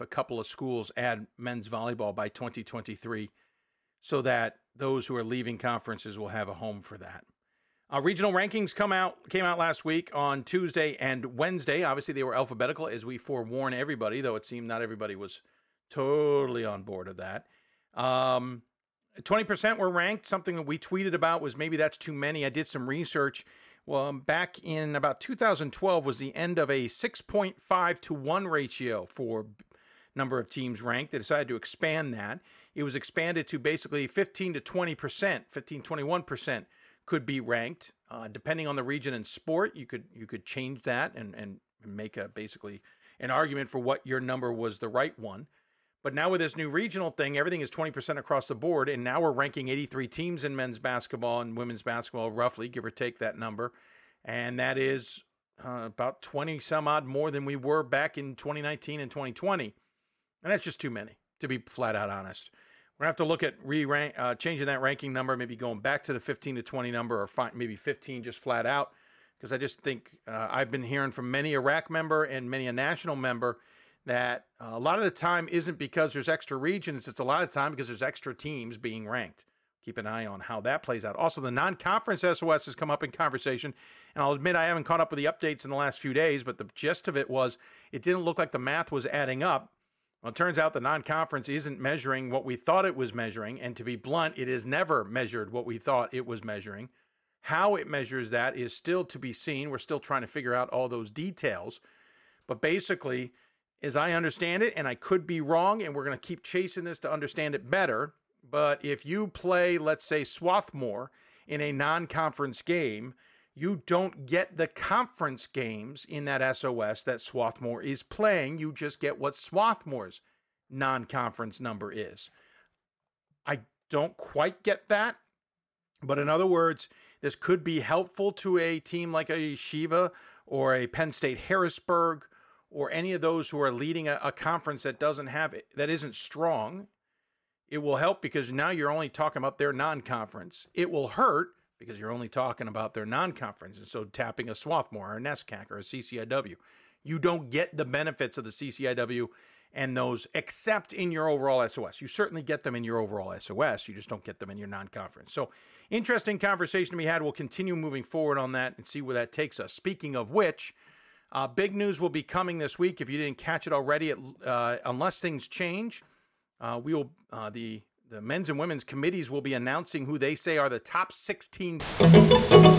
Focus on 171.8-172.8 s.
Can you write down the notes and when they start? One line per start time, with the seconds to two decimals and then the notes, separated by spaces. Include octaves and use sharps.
172.00 G2 E3
172.14 D2 G#3 E4
172.31 B4 A5
172.51 D#3 E3 F#4 G#4 F#5
172.63 D#4 F#4 D5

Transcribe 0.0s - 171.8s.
a couple of schools add men's volleyball by 2023 so that those who are leaving conferences will have a home for that. Uh, regional rankings come out came out last week on Tuesday and Wednesday. Obviously, they were alphabetical as we forewarn everybody, though it seemed not everybody was totally on board of that. Um, 20% were ranked. Something that we tweeted about was maybe that's too many. I did some research. Well, back in about 2012 was the end of a 6.5 to 1 ratio for number of teams ranked. They decided to expand that. It was expanded to basically 15 to 20%, 15, 21% could be ranked. Uh, depending on the region and sport, you could you could change that and and make a basically an argument for what your number was the right one. But now with this new regional thing, everything is 20% across the board. And now we're ranking 83 teams in men's basketball and women's basketball, roughly, give or take that number. And that is uh, about 20 some odd more than we were back in 2019 and 2020. And that's just too many, to be flat out honest. We're gonna have to look at re uh, changing that ranking number, maybe going back to the 15 to 20 number, or fi- maybe 15 just flat out. Because I just think uh, I've been hearing from many a RAC member and many a national member that uh, a lot of the time isn't because there's extra regions. It's a lot of time because there's extra teams being ranked. Keep an eye on how that plays out. Also, the non-conference SOS has come up in conversation, and I'll admit I haven't caught up with the updates in the last few days. But the gist of it was it didn't look like the math was adding up well, it turns out the non conference isn't measuring what we thought it was measuring. And to be blunt, it has never measured what we thought it was measuring. How it measures that is still to be seen. We're still trying to figure out all those details. But basically, as I understand it, and I could be wrong, and we're going to keep chasing this to understand it better. But if you play, let's say, Swarthmore in a non conference game, you don't get the conference games in that SOS that Swarthmore is playing. You just get what Swarthmore's non conference number is. I don't quite get that. But in other words, this could be helpful to a team like a Yeshiva or a Penn State Harrisburg or any of those who are leading a, a conference that doesn't have that isn't strong. It will help because now you're only talking about their non conference. It will hurt because you're only talking about their non-conference. And so tapping a Swarthmore or a NESCAC or a CCIW, you don't get the benefits of the CCIW and those except in your overall SOS. You certainly get them in your overall SOS. You just don't get them in your non-conference. So interesting conversation we had. We'll continue moving forward on that and see where that takes us. Speaking of which, uh, big news will be coming this week. If you didn't catch it already, uh, unless things change, uh, we will uh, the the men's and women's committees will be announcing who they say are the top 16